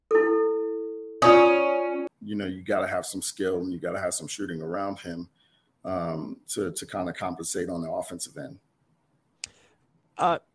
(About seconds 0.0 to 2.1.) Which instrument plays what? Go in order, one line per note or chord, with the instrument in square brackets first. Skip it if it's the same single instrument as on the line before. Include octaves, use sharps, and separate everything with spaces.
[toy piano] E4 A4
[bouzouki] C#4 [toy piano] F4 D5 D#6